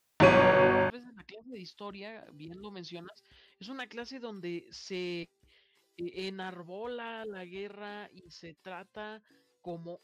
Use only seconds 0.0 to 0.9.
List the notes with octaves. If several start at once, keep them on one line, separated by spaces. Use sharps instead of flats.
G1 B2 F#3 C#5 D#7